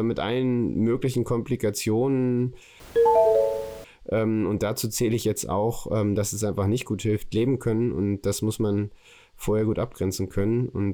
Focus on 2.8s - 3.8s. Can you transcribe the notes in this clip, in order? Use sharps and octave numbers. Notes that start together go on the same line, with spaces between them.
A#4
A5
E5
A4
C#5